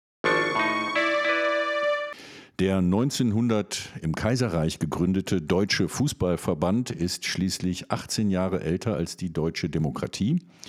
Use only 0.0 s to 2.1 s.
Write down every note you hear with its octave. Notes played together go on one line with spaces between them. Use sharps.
G#1 F3 D4 C#6
A2 D#4
E4 D5
E4 B4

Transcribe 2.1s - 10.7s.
Der 1900 im Kaiserreich gegründete Deutsche Fußballverband ist schließlich 18 Jahre älter als die deutsche Demokratie,